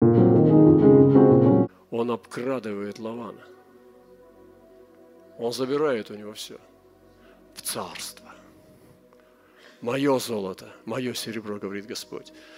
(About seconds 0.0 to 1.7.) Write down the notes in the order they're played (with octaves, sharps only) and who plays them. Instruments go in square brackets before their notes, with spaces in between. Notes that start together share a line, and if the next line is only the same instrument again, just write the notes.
[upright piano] A#2
F#3 C4
D#3
G#3 D#4 G#4
F2
C#3 G#3
C#3
G#3 C4 F#4 C5
A#2
F#3 C#4